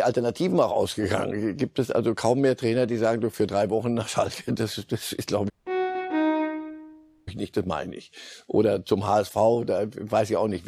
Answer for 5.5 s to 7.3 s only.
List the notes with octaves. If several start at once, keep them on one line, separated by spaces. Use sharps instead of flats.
F#4
D#4